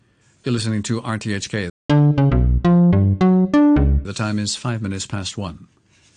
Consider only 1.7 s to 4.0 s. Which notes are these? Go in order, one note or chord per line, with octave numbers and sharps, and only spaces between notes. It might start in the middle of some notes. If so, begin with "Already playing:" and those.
D3
C#3
B1
F3
G2
F#3
D4
C#2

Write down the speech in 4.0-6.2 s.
The time is five minutes past one.